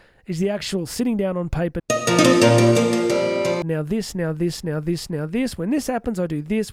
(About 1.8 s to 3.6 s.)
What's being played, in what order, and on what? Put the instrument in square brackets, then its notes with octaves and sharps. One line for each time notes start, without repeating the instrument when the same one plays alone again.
[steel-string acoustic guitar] D#5
F3 A#4
D#4
C4
A#2 A#3
G3
F3 A#3
A#3
F2 G3
F3